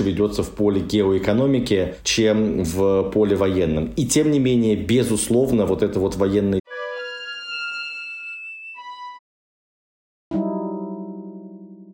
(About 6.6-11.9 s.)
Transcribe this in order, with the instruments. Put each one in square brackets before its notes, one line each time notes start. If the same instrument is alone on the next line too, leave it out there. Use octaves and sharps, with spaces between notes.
[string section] B4 D5 [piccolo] G#6
[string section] F6
[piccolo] E7
[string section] B5
[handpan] F#3 G3 D#4 E4